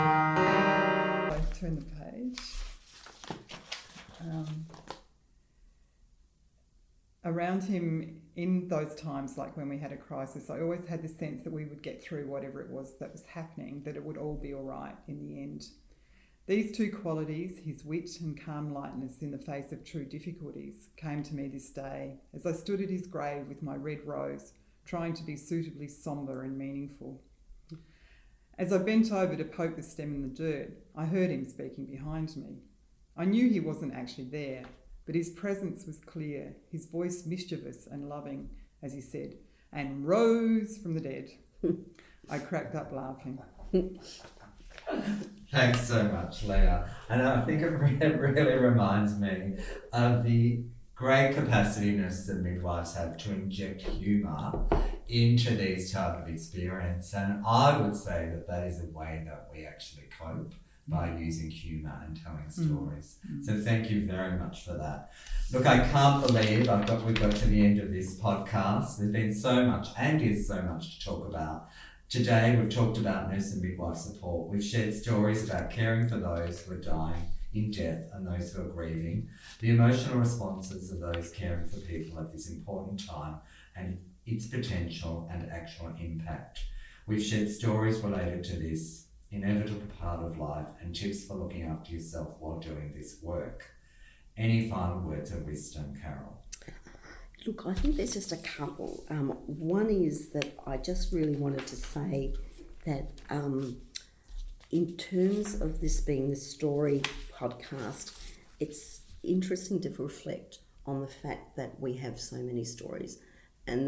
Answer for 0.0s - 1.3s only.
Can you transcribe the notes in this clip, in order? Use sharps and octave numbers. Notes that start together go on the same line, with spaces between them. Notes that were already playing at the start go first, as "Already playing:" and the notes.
Already playing: D#3
F#3
G3